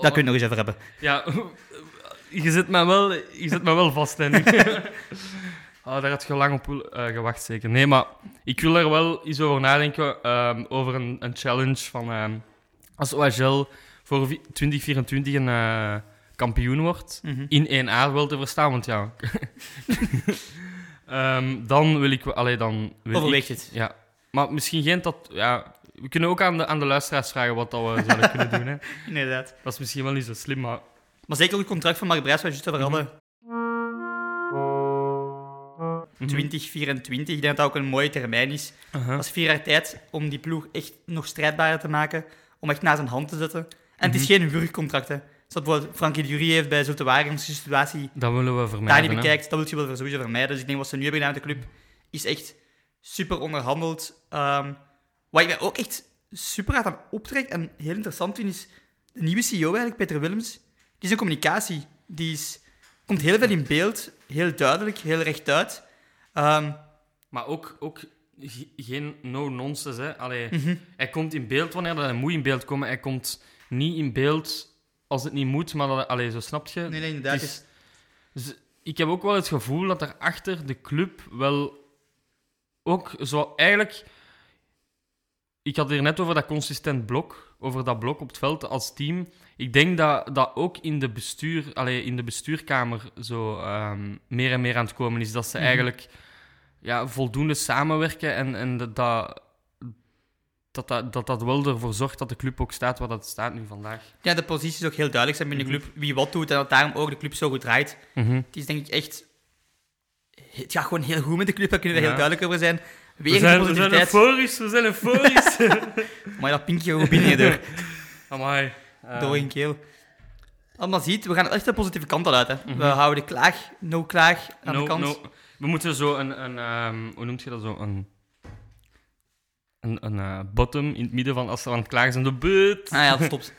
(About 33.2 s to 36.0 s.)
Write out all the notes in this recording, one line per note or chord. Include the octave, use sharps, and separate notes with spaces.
A#3
F4
C#3
E3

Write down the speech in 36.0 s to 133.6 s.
Mhm. 2024. Ik denk dat dat ook een mooie termijn is. Uh-huh. Dat is vier jaar tijd om die ploeg echt nog strijdbaarder te maken. Om echt naar zijn hand te zetten. En het is Mhm. geen wurgcontract, hè. Zoals bijvoorbeeld Frankie de Jury heeft bij Zulte Waregem zijn situatie Dat willen we daar vermijden. niet hè. bekijkt. Dat wil je wel sowieso vermijden. Dus ik denk wat ze nu hebben gedaan met de club, is echt super onderhandeld. Ehm, wat ik mij ook echt super hard aan optrek en heel interessant vind, is de nieuwe CEO eigenlijk, Peter Willems. Die is een communicatie. Die is, komt heel veel in beeld, heel duidelijk, heel rechtuit. Ehm Maar ook, ook ge- geen no-nonsense. hè. Allee, mhm. Hij komt in beeld wanneer dat hij moet in beeld komen. Hij komt niet in beeld als het niet moet, maar dat, allee, zo snap je. Nee, nee, inderdaad. Is- Dus ik heb ook wel het gevoel dat er achter de club wel ook zo eigenlijk. Ik had hier net over dat consistent blok, over dat blok op het veld als team. Ik denk dat dat ook in de, bestuur, allee, in de bestuurkamer zo ehm, meer en meer aan het komen is. Dat ze Mhm. eigenlijk ja, voldoende samenwerken en, en dat, dat, dat, dat, dat dat wel ervoor zorgt dat de club ook staat waar dat staat nu vandaag. Ja, de posities ook heel duidelijk zijn binnen de Mhm. club. Wie wat doet en dat daarom ook de club zo goed draait. Het is denk ik echt... Het gaat gewoon heel goed met de club, daar kunnen we Ja. heel duidelijk over zijn. Weer We zijn, we zijn euforisch, we zijn euforisch. Maar dat pinkje gewoon binnen door, Amai. Eh, door in keel. Allemaal ziet, we gaan echt de positieve kant al uit. Hè. Mhm. We houden de klaag, no klaag aan no, de kant. no. We moeten zo een, een ehm, hoe noemt je dat zo? Een, een, een eh, bottom in het midden van als ze aan het klagen zijn. De but. Ah ja, dat stopt.